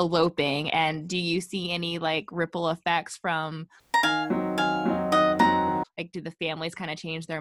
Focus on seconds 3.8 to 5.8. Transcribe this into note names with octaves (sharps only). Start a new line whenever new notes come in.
A#5
D#3 F5 G#5
F#3 C4 D#4
D#3 F5 G#5
F#3 C4 D#4
D#3 D#5 F#5
F#3 C4 D#4 F#5 A#5
D#3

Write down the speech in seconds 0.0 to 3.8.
eloping? And do you see any like ripple effects from